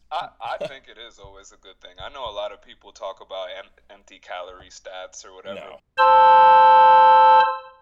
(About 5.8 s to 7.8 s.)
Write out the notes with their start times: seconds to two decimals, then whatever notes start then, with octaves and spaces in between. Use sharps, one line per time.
5.98 C5 A5 C6 E6